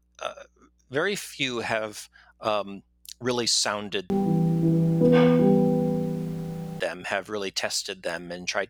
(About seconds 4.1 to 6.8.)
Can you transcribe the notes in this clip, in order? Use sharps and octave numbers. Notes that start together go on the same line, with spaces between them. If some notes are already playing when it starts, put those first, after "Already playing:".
Already playing: G3 B3
E3
E3
B3
G3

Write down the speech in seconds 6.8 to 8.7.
them, have really tested them and tried